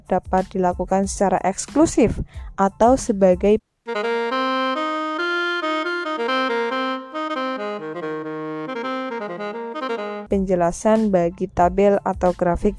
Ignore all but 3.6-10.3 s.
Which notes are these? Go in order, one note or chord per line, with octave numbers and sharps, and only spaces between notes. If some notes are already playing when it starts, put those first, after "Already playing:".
A#3
G#3
A#3
C4
D#4
F4
D#4
F4
D#4
A#3
C4
A#3
C4
D#4
D#4
C4
G#3
D#3
F3
D#3
D#3
C4
A#3
C4
A#3
G#3
F3
G#3
A#3
D#4
C4
A#3
G#3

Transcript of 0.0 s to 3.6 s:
dapat dilakukan secara eksklusif atau sebagai